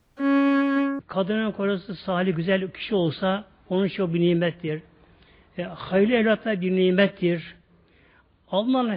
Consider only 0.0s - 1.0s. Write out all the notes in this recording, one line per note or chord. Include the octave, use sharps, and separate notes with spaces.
C#4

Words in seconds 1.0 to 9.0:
kadının kocası salih güzel kişi olsa onun için o bir nimettir. E, hayırlı evlat da bir nimettir. Alınan